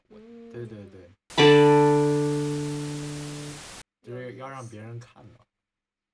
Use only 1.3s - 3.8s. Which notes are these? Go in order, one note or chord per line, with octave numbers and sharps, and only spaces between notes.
D3 D5 A5 B5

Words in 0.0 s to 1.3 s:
我嗯，对对对，